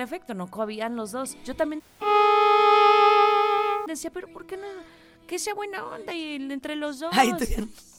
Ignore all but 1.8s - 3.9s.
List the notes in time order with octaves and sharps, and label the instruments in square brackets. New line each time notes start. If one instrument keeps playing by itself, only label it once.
[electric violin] G#4 A4